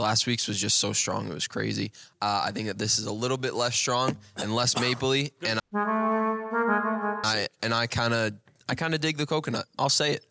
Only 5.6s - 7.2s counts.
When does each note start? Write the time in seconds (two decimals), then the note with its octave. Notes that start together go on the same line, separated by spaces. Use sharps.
5.72 G#3
5.86 A3
6.51 A#3
6.67 G#3
6.84 A3
7.00 G#3